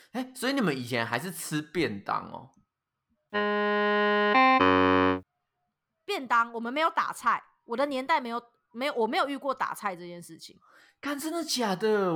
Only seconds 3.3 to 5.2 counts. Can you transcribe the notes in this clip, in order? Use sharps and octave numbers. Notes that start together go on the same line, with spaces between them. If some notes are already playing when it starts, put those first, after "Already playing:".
G#3
C4
F#2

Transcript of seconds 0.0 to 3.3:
哎，所以你们以前还是吃便当哦？